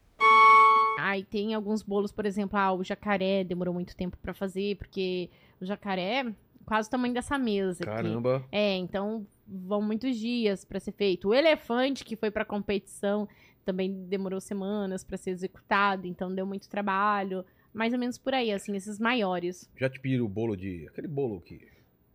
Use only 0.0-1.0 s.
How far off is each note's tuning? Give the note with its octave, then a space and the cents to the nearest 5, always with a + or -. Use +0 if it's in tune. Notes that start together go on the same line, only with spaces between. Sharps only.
A4 +0 C#6 +0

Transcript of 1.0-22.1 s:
Aí tem alguns bolos, por exemplo, ah, o jacaré demorou muito tempo pra fazer, porque o jacaré quase o tamanho dessa mesa. aqui. Caramba. É, então vão muitos dias pra ser feito. O elefante que foi pra competição também demorou semanas pra ser executado, então deu muito trabalho. Mais ou menos por aí, assim, esses maiores. Já te pediram o bolo de. Aquele bolo que.